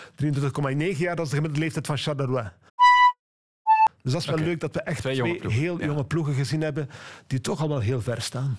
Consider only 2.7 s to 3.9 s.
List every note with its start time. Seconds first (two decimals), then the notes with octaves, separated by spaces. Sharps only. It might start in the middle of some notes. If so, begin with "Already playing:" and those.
2.80 B5
3.67 A5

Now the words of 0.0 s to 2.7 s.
23,9 jaar dat is de gemiddelde leeftijd van Charleroi.